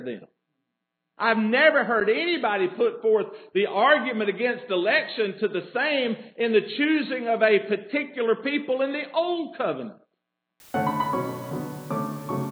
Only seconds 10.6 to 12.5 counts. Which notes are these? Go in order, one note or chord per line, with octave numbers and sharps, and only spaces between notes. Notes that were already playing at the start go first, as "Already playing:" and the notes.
D3 A3 C#4 F#5
B5
B5
B2 F#3 C#4 C#6
D3 F#3 B3
D3 A3 C#4 D6
C#3 F#3 A3 C#6